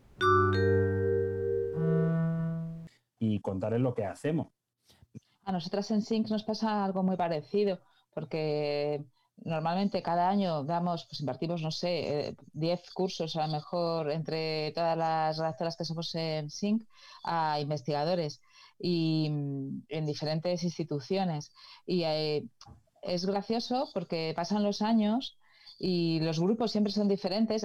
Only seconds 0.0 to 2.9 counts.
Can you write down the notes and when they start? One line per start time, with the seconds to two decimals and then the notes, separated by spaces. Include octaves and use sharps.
0.21 G2 F#4 D6 E6
0.53 G4 A#4
1.76 E3